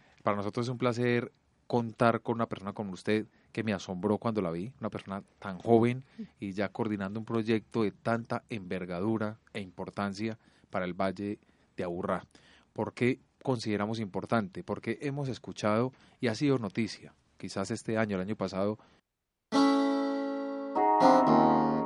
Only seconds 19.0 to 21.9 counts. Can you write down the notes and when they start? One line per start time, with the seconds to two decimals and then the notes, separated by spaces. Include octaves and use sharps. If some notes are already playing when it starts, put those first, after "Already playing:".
19.52 A3 C#4 E4
20.75 D#4 F#4 G#4
21.01 C3 F3 B3 C4 D4
21.27 D#2 F3 C#4 A#4